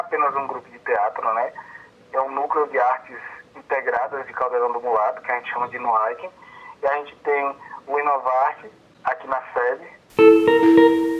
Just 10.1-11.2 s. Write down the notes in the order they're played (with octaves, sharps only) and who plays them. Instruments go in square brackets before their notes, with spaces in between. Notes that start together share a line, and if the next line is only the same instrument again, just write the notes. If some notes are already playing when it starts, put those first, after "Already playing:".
[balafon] E4 [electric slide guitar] A4
[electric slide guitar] A#4
[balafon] E4
[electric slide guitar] A#4